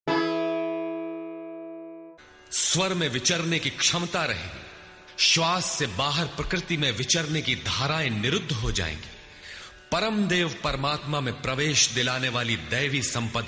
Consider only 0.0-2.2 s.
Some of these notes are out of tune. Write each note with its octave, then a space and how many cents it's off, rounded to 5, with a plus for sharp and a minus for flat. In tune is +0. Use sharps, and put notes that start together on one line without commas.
E3 +0 E4 +0 G#4 +40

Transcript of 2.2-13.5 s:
स्वर में विचरने की क्षमता रहेगी। श्वास से बाहर प्रकृति में विचरने की धाराएँ निरुद्ध हो जाएँगी। परम देव परमात्मा में प्रवेश दिलाने वाली दैवी संपद